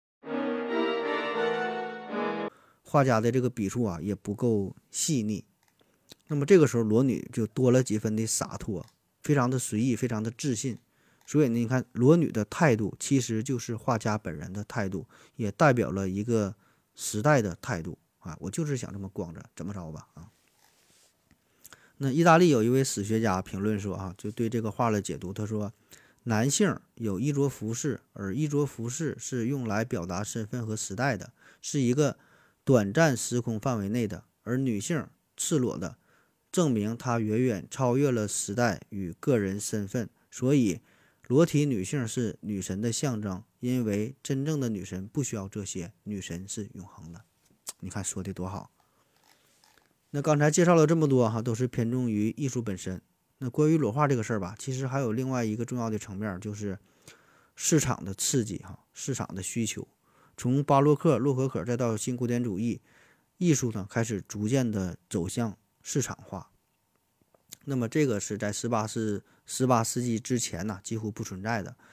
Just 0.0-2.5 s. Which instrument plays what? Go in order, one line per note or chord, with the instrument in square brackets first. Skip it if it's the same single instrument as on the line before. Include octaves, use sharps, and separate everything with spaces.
[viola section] D#3 B3 C#4 D4
A#3 E4 G4 A#4 A#5
D3 D#3 D4 A4 D5 A#5
E3 A3 A#4 F#5 A5
F#4
E3 G#3 A#3 D4